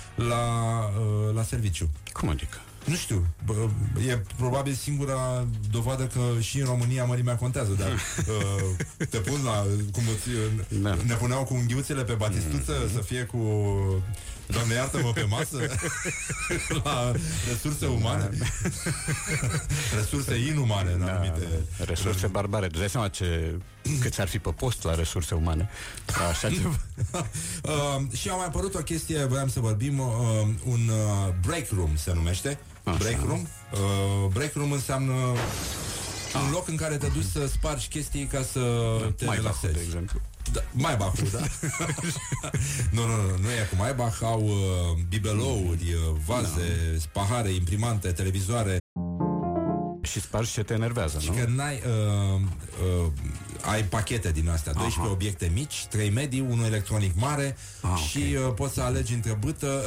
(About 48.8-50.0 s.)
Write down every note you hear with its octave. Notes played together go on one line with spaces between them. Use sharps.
F2
D3 F3 G#3
F2 F4
E4
D3 F3 G#3 F4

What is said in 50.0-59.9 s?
Și spargi ce te enervează, Și nu? că n-ai uh, uh, ai pachete din astea, 12 Aha. obiecte mici, 3 medii, unul electronic mare Ah, și uh, poți să alegi între bâtă,